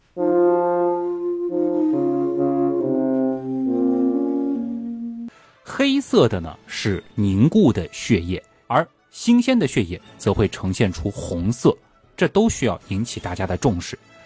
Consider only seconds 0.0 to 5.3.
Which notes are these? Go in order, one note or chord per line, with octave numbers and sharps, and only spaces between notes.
F3 D#4
F4
F#4
F4
F3 D#4
D#4
C#3 F4
C#3
C3 D#4
C4
A#2
C#4
A#3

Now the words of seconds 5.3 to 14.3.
黑色的呢是凝固的血液，而新鲜的血液则会呈现出红色，这都需要引起大家的重视。